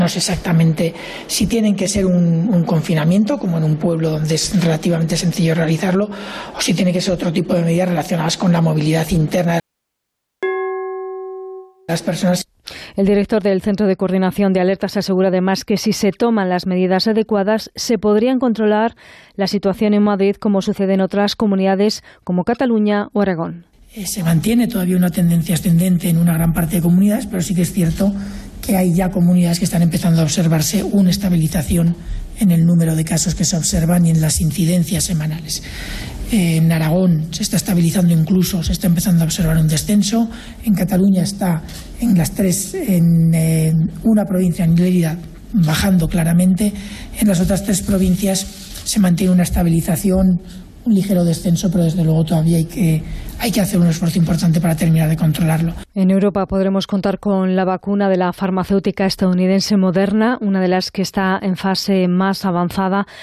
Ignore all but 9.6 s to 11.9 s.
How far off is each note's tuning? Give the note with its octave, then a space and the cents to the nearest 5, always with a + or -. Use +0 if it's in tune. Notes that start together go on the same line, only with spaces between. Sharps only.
F#4 +40